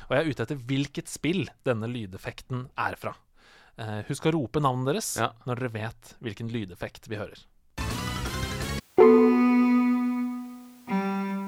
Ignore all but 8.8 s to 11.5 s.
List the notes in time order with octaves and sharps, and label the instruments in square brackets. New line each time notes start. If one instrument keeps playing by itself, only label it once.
[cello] B3 [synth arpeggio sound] F#4 A4 C6
[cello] G3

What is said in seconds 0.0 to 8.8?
Og jeg er ute etter hvilket spill denne lydeffekten er fra. Uh, husk å rope navnet deres Ja. når dere vet hvilken lydeffekt vi hører.